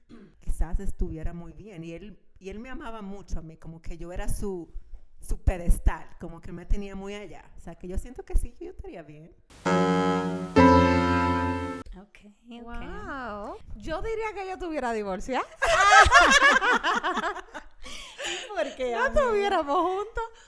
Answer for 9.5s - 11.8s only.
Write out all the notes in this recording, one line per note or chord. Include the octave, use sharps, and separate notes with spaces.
F#2 F3
F2 F3 C4 C#4 A4 C5 B5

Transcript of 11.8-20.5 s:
Ok, ok. Wow. Yo diría que yo tuviera divorciada. Porque No estuviéramos juntos.